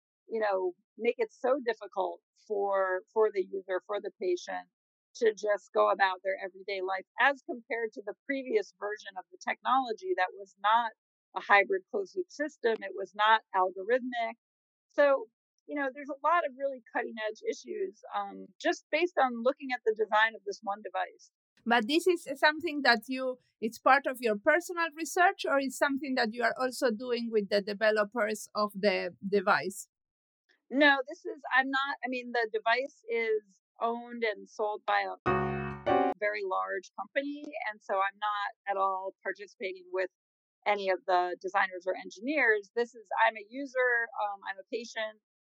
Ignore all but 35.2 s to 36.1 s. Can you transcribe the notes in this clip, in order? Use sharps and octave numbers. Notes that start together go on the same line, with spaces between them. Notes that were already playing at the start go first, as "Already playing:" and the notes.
C#2 F#4 D#6
C4 C#4 F#4 G4 D5 F#5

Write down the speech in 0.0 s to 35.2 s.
you know make it so difficult for for the user for the patient to just go about their everyday life as compared to the previous version of the technology that was not a hybrid closed loop system. It was not algorithmic. So you know, there's a lot of really cutting edge issues um, just based on looking at the design of this one device. But this is something that you, it's part of your personal research, or it's something that you are also doing with the developers of the device? No, this is, I'm not, I mean, the device is owned and sold by a